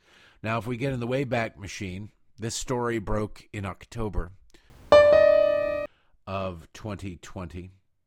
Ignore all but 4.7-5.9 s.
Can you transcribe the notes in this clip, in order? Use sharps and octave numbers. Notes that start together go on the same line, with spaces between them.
D5
D#5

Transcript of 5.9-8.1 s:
of 2020.